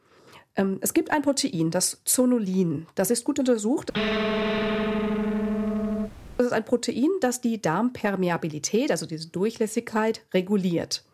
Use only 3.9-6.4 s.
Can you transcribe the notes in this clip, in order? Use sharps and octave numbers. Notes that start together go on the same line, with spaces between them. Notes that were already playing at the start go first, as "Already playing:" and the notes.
G#3 A3